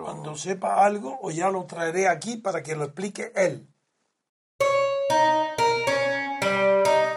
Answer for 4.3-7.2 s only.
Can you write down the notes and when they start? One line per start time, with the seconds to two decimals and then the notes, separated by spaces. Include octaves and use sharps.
4.61 C#5
5.10 D#4
5.58 A#4
5.87 C#4
6.42 G3
6.85 D#4